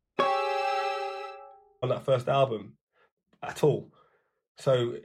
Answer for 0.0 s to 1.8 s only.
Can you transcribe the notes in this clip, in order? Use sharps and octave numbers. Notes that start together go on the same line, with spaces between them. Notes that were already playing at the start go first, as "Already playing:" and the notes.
G4 G#4 C#5 E6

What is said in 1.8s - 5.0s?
on that first album at all. So